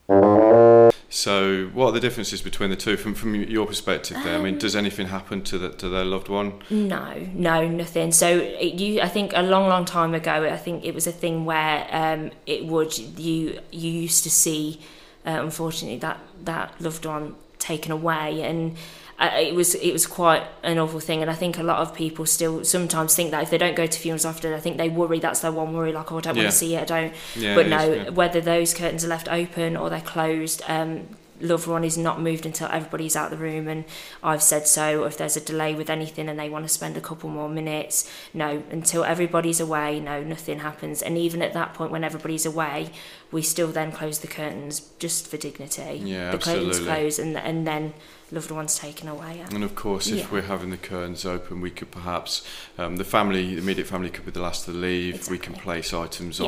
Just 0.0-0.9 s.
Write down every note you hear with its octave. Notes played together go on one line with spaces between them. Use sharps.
G2
G#2
A2
A#2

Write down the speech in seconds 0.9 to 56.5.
So what are the differences between the two from from your perspective? There, I Um, mean, does anything happen to the, to their loved one? No, no, nothing. So it, you, I think a long, long time ago, I think it was a thing where um, it would you you used to see, uh, unfortunately, that that loved one taken away, and uh, it was it was quite an awful thing. And I think a lot of people still sometimes think that if they don't go to funerals often, I think they worry that's their one worry, like oh, I don't Yeah. want to see it, I don't. Yeah, but no, is, yeah. whether those curtains are left open or they're closed, um, loved one is not moved until everybody's out of the room. And I've said so. If there's a delay with anything and they want to spend a couple more minutes, no, until everybody's away, no, nothing happens. And even at that point, when everybody's away, we still then close the curtains just for dignity. Yeah, the curtains close, and and then loved ones taken away. Yeah. And of course, if Yeah. we're having the curtains open, we could perhaps um, the family, the immediate family, could be the last to leave. We can place items Yeah.